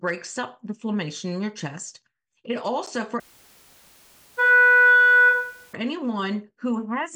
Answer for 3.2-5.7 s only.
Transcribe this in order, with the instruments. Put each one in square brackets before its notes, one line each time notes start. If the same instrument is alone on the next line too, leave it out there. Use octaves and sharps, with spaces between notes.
[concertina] B4